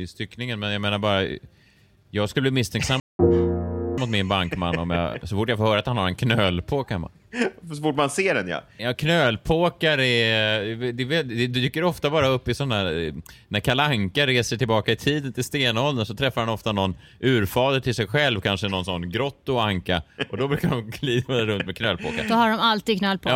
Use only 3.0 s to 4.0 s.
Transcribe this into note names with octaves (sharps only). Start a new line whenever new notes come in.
F2 F3 A#3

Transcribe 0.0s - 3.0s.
i styckningen, men jag menar bara... Jag skulle bli misstänksam